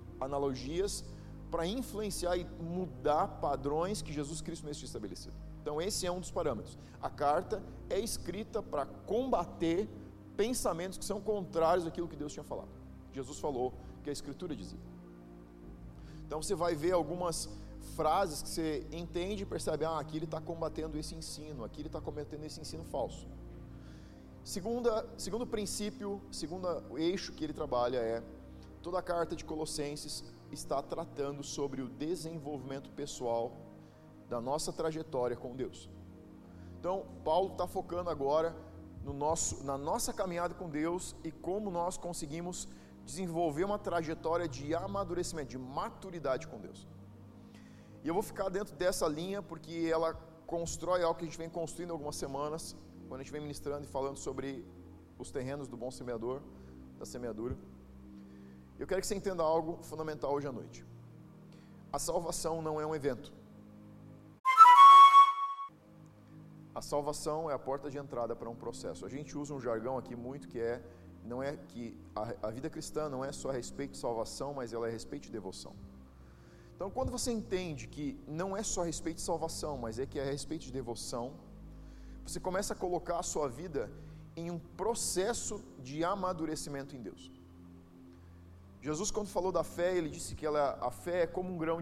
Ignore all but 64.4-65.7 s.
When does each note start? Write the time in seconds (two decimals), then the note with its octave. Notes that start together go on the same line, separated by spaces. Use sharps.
64.46 C6
64.56 E6
64.65 B5
64.75 C#6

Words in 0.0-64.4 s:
analogias para influenciar e mudar padrões que Jesus Cristo mesmo tinha estabelecido. Então, esse é um dos parâmetros. A carta é escrita para combater pensamentos que são contrários àquilo que Deus tinha falado. Jesus falou que a Escritura dizia. Então, você vai ver algumas frases que você entende e percebe: ah, aqui ele está combatendo esse ensino, aqui ele está combatendo esse ensino falso. Segunda, segundo princípio, segundo eixo que ele trabalha é toda a carta de Colossenses está tratando sobre o desenvolvimento pessoal da nossa trajetória com Deus. Então, Paulo está focando agora no nosso, na nossa caminhada com Deus e como nós conseguimos desenvolver uma trajetória de amadurecimento, de maturidade com Deus. E eu vou ficar dentro dessa linha porque ela constrói algo que a gente vem construindo algumas semanas, quando a gente vem ministrando e falando sobre os terrenos do bom semeador, da semeadura. Eu quero que você entenda algo fundamental hoje à noite. A salvação não é um evento.